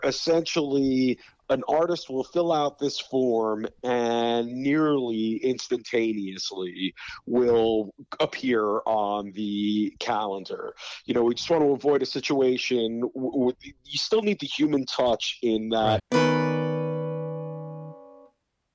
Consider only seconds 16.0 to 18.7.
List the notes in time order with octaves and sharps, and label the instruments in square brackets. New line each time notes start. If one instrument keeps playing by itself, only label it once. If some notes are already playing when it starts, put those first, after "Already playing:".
[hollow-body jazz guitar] D#3 B3 [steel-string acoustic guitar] C#4 B4 D5